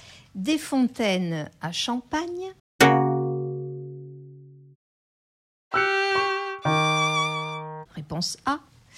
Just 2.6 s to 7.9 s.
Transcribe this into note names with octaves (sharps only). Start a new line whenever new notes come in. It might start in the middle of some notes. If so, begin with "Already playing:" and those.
C#3 A#3 F#4
G4 E6 F#6 C#7
C#6
D#3 D6